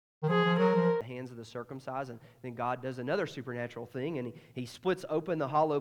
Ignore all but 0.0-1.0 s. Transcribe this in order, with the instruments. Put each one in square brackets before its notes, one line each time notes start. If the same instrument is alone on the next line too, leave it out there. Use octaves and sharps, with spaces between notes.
[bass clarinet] D#3
[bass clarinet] F3 [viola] G#4
[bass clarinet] F3
[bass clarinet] F#3 [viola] A#4
[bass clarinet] F3